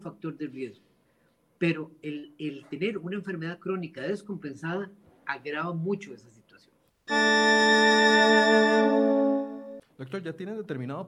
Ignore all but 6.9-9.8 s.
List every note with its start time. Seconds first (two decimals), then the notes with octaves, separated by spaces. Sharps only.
7.11 A3 D4 A6 A#6
8.79 C#4